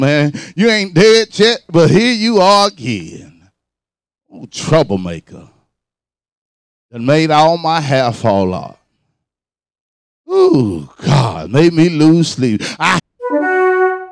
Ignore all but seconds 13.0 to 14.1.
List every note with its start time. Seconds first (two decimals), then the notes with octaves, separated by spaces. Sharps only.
13.21 B4
13.30 D4
13.40 F#4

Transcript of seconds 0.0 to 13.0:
man. You ain't dead yet, but here you are again. Oh, troublemaker. That made all my hair fall off. Ooh, God, made me lose sleep. I